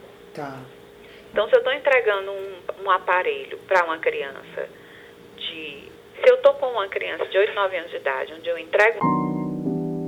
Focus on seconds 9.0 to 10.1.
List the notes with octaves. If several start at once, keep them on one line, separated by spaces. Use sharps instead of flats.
D#3 F#3 B3 D4 A#5 C6
E3 G3 B3 D4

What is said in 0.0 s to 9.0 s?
Tá. Então, se eu estou entregando um, um aparelho para uma criança de. Se eu estou com uma criança de 8, 9 anos de idade, onde eu entrego